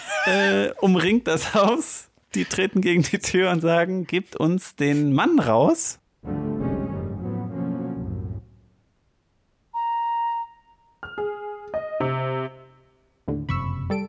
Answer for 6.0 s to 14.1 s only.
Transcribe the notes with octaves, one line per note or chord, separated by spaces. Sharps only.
G#1 D2 D3 F3 G3 A3
F1 B1 C3 G3 G#3 C#4
F#1 F2 G#2 D#3 G3
A2 F3 F#3 B3
B2 D3 F3 F#3 A#3 C#4
C2 F#2 A2
A#5
F6
G#4
D#5
C3
D#2 A2 D3
F#1 F2 C3 B5 C#6 E6
G3 A4 D7